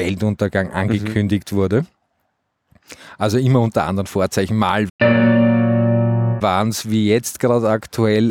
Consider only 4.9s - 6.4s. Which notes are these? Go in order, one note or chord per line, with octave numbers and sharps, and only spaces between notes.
A#2 F#3 A#3 D5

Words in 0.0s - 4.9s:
Weltuntergang angekündigt mhm. wurde. Also immer unter anderen Vorzeichen. Mal